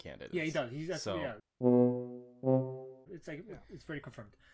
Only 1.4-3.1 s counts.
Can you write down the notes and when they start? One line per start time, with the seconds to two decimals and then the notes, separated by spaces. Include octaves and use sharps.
1.62 B2
2.44 C3